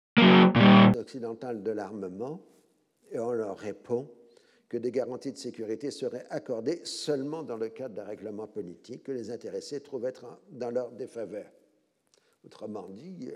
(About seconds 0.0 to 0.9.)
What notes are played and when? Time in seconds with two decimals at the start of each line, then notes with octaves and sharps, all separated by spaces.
0.18 F#3 A#3
0.56 A#2 G3